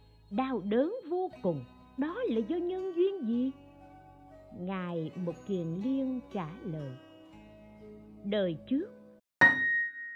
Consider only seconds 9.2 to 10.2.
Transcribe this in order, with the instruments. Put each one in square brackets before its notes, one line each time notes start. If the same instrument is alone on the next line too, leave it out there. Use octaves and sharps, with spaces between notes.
[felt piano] A#6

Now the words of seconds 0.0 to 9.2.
đau đớn vô cùng. Đó là do nhân duyên gì? Ngài một kiền liên trả lời. Đời trước,